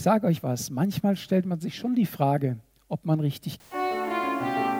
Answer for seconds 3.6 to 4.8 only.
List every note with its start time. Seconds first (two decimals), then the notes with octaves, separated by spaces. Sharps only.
3.74 D4 F#4
3.91 A3
4.07 E4 F4
4.23 C#4
4.39 B2 G4
4.56 A3